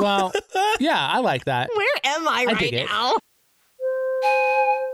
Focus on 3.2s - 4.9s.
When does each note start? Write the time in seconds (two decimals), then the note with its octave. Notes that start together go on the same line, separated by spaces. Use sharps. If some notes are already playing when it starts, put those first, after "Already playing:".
3.80 C5
4.23 G#5